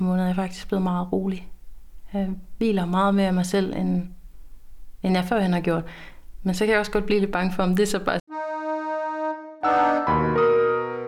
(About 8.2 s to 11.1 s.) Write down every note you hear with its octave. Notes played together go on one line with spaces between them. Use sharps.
D#4
B3 D4 D#4 F#5 E6
D#2 B2 B5
A#4 D#6